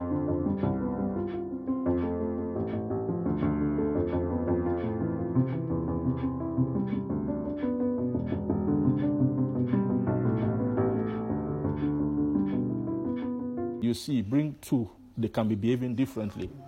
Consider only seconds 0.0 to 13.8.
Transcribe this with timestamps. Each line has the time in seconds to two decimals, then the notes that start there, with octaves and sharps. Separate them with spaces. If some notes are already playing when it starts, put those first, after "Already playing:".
Already playing: F2 C4
0.11 D3
0.28 F2
0.46 G3
0.63 C2
0.81 B3
0.98 G3
1.16 F4
1.33 F4
1.51 C4
1.67 C4
1.86 F2
2.03 A3
2.20 A3
2.38 A3
2.55 A1
2.73 A1
2.90 A1
3.09 F3
3.26 D2
3.42 D2
3.60 D3
3.78 A3
3.95 F2
4.13 F2
4.30 B3
4.48 F2
4.66 F4
4.83 A2
5.01 E3
5.18 F4
5.35 C3
5.52 E3
5.70 E2
5.88 E2
6.05 C3
6.23 C4
6.40 E4
6.57 C3
6.75 G3
6.93 G3
7.10 D2
7.28 D4
7.45 D4
7.63 B3
7.80 B3
7.98 B2
8.15 E1
8.32 E1
8.50 E1
8.67 D3
8.85 C3
9.02 D4
9.20 C3
9.38 C3
9.55 B2
9.73 G3
9.89 B2
10.07 B1
10.25 A2
10.42 A1
10.59 B3
10.77 A1
10.95 A3
11.12 A3
11.30 D2
11.47 D3
11.64 D2
11.82 D3
12.00 D2
12.17 D3
12.35 G3
12.52 B2
12.70 E4
12.87 E4
13.05 B3
13.22 B3
13.39 B3
13.57 F4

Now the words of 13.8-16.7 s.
you see, bring two, they can be behaving differently.